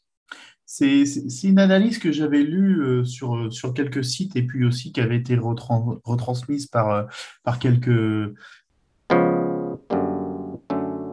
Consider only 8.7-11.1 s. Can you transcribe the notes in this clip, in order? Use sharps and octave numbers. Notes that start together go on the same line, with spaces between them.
C#3 F3 G#3 B3
F#2 D3 G3 A#3
F#2 D3 F#3 A3 C#4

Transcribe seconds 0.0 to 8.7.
C'est une analyse que j'avais lue euh, sur, sur quelques sites et puis aussi qui avait été retran- retransmise par, euh, par, quelques, euh,